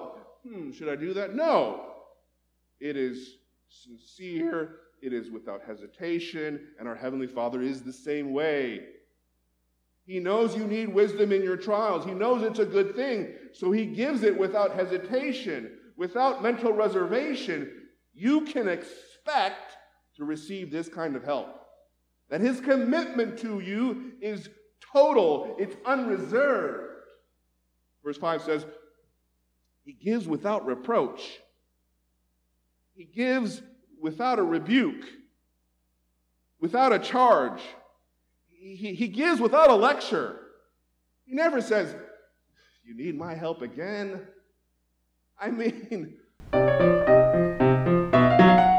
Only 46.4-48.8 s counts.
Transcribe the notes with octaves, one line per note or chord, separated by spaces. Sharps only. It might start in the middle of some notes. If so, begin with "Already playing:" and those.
C3 D5
C#5
F3 D5
D5
C3 D#5
F3
C3
F3
B2 E5
F5
F#3
F5
F#5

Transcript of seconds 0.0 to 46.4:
Oh, hmm, should I do that? No. It is sincere, it is without hesitation, and our Heavenly Father is the same way. He knows you need wisdom in your trials. He knows it's a good thing, so He gives it without hesitation, without mental reservation. You can expect to receive this kind of help. That his commitment to you is total, it's unreserved. Verse 5 says, He gives without reproach, He gives without a rebuke, without a charge. He, he, gives without a lecture. He never says, You need my help again? I mean,